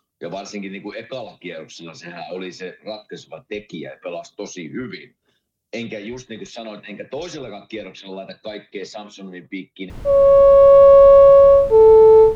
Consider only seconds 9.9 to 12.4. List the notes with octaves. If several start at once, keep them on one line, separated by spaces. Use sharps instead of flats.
C#5
A4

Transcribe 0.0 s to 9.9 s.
Ja varsinkin niin kuin ekalla kierroksella sehän oli se ratkaiseva tekijä ja pelasi tosi hyvin. Enkä just niin kuin sanoin, enkä toisellakaan kierroksella laita kaikkea Samsonovin piikkiin.